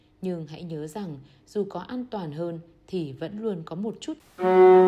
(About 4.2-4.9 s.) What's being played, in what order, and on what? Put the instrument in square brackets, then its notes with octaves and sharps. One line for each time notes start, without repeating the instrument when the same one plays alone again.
[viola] F#3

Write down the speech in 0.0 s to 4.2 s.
nhưng hãy nhớ rằng dù có an toàn hơn thì vẫn luôn có một chút